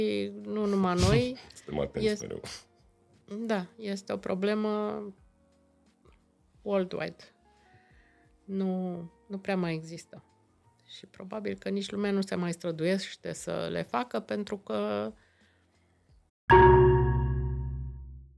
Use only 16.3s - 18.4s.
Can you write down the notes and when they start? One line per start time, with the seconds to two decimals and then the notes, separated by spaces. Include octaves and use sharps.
16.50 C2 A#2 F#4 A#5 G#6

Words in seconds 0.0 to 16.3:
nu numai noi. Suntem atenți Este- mereu. Da, este o problemă worldwide. Nu, nu prea mai există. Și probabil că nici lumea nu se mai străduiește să le facă pentru că